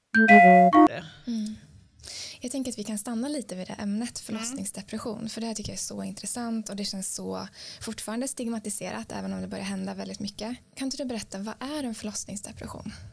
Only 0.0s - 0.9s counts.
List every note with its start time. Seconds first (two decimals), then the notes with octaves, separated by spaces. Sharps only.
0.15 A3 G6
0.28 G#3 F5 B6 D#7
0.42 F#3
0.73 D#4 F4 F5 C#6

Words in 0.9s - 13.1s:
det. Mm. Jag tänker att vi kan stanna lite vid det ämnet förlossningsdepression mm. för det här tycker jag är så intressant och det känns så fortfarande stigmatiserat även om det börjar hända väldigt mycket. Kan inte du berätta vad är en förlossningsdepression?